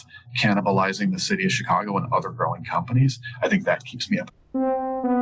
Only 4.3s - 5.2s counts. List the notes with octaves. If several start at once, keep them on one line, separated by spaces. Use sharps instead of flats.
C4
B3